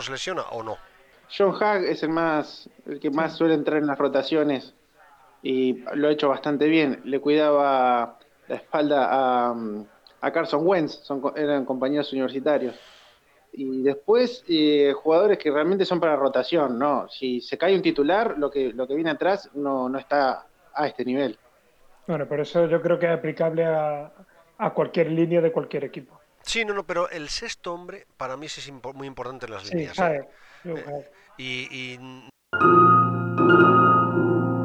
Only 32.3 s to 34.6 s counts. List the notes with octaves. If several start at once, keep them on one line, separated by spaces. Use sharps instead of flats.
F6
A#2 F3 C4 D#6
A#2 F3 C4 D#6
F6
D#6
A#2 F3 C4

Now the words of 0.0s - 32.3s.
se lesiona o no? John Hag es el más el que más suele entrar en las rotaciones y lo ha hecho bastante bien. Le cuidaba la espalda a, a Carson Wentz, son, eran compañeros universitarios. Y después eh, jugadores que realmente son para rotación, ¿no? Si se cae un titular, lo que, lo que viene atrás no, no está a este nivel. Bueno, por eso yo creo que es aplicable a, a cualquier línea de cualquier equipo. Sí, no, no, pero el sexto hombre para mí es muy importante en las líneas. ¿eh? Eh, y,